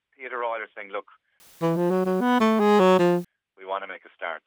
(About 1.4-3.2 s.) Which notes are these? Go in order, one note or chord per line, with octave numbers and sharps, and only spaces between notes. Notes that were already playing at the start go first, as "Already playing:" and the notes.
E3
F3
F#3
F#3
B3
A3
G#3
F#3
F3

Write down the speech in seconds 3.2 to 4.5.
we want to make a start.